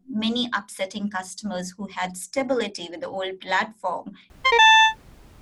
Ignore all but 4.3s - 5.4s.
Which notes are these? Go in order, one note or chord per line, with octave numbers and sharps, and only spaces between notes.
C6
A#4
A5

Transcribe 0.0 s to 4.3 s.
many upsetting customers who had stability with the old platform.